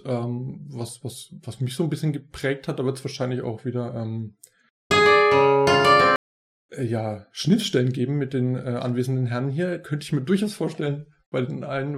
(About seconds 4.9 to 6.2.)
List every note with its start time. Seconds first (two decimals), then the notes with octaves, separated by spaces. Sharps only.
4.91 G#4
5.06 D5
5.31 C#3
5.67 F4
5.84 D5
5.99 C4